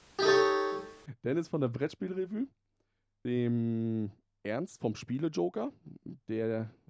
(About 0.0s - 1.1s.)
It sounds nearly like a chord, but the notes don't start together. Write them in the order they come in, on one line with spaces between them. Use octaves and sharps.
G4 D#4 A4 C#5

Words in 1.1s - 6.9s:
Dennis von der Brettspielrevue, dem Ernst vom Spiele-Joker, der